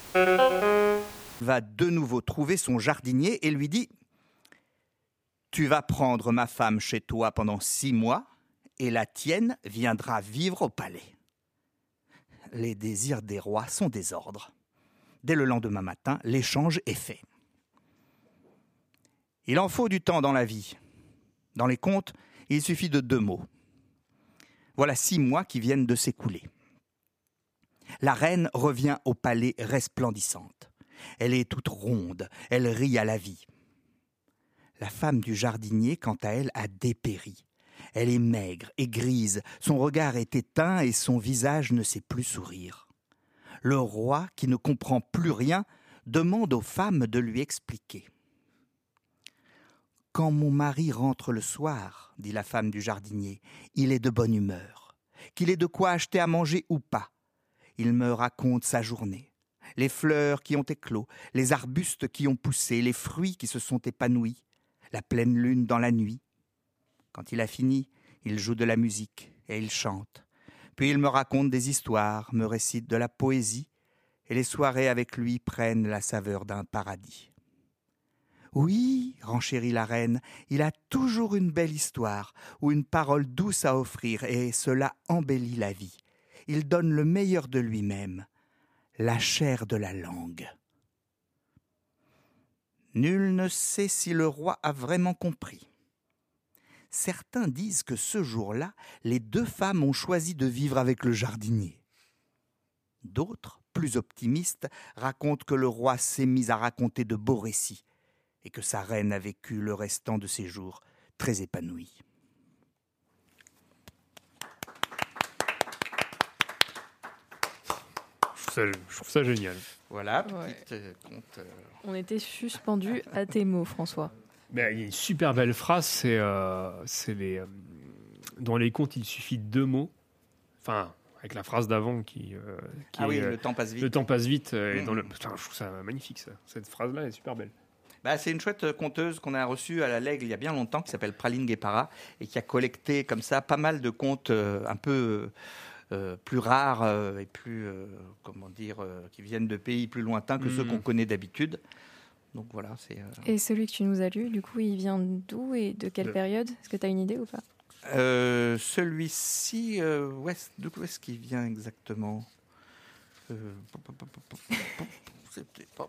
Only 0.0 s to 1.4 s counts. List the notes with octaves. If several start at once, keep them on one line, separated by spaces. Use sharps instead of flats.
F#3
F#3
C4
F#3
G#3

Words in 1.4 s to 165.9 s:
va de nouveau trouver son jardinier et lui dit Tu vas prendre ma femme chez toi pendant six mois, et la tienne viendra vivre au palais. Les désirs des rois sont des ordres. Dès le lendemain matin, l'échange est fait. Il en faut du temps dans la vie. Dans les contes, il suffit de deux mots. Voilà six mois qui viennent de s'écouler. La reine revient au palais resplendissante. Elle est toute ronde, elle rit à la vie. La femme du jardinier, quant à elle, a dépéri. Elle est maigre et grise, son regard est éteint et son visage ne sait plus sourire. Le roi, qui ne comprend plus rien, demande aux femmes de lui expliquer. Quand mon mari rentre le soir, dit la femme du jardinier, il est de bonne humeur, qu'il ait de quoi acheter à manger ou pas. Il me raconte sa journée, les fleurs qui ont éclos, les arbustes qui ont poussé, les fruits qui se sont épanouis, la pleine lune dans la nuit. Quand il a fini, il joue de la musique et il chante. Puis il me raconte des histoires, me récite de la poésie, et les soirées avec lui prennent la saveur d'un paradis. Oui, renchérit la reine, il a toujours une belle histoire, ou une parole douce à offrir, et cela embellit la vie. Il donne le meilleur de lui-même, la chair de la langue. Nul ne sait si le roi a vraiment compris. Certains disent que ce jour-là, les deux femmes ont choisi de vivre avec le jardinier. D'autres, plus optimistes, racontent que le roi s'est mis à raconter de beaux récits et que sa reine a vécu le restant de ses jours très épanouie. Je trouve ça, je trouve ça génial. Voilà, Ouais. petite euh, euh, On était suspendus à tes mots, François. Mais il y a une super belle phrase, c'est euh, les euh, dans les contes il suffit de deux mots, enfin avec la phrase d'avant qui, euh, qui Ah est, oui, euh, le temps passe vite. le temps passe vite. euh, et Mm. dans le, Putain, je trouve ça magnifique ça. Cette phrase là est super belle. Bah, c'est une chouette euh, conteuse qu'on a reçue à la Lègle il y a bien longtemps, qui s'appelle Praline Guépara, et qui a collecté comme ça pas mal de contes euh, un peu euh, plus rares euh, et plus, euh, comment dire, euh, qui viennent de pays plus lointains que ceux Mm. qu'on connaît d'habitude. Donc voilà, c'est. euh, Et celui que tu nous as lu, du coup, il vient d'où et de quelle De- période Est-ce que tu as une idée ou pas Euh, Celui-ci, euh, où est-ce qu'il vient exactement euh, C'était pas